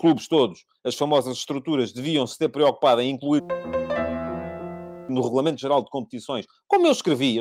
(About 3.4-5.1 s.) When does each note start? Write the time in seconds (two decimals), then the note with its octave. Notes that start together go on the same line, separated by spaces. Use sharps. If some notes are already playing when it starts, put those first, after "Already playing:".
Already playing: F3
3.50 C5
3.64 E2
3.73 C5
3.90 D5
3.96 E2 E5
4.28 F3
4.59 F3